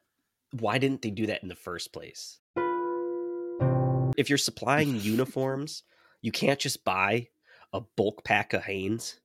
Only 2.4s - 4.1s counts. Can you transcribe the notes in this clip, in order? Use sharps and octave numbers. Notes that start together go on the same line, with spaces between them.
F4 B4
A1 C3 C4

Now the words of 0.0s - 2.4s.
Why didn't they do that in the first place?